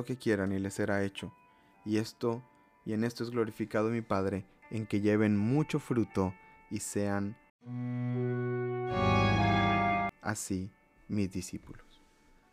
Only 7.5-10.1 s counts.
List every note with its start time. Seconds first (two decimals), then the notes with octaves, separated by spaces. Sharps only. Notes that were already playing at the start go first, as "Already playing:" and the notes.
7.65 B2
8.15 F#4
8.89 G#1 E2 G3 C#5 G#5
9.38 G3 D#4 F5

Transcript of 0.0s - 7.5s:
que quieran y les será hecho. Y esto, y en esto es glorificado mi Padre, en que lleven mucho fruto y sean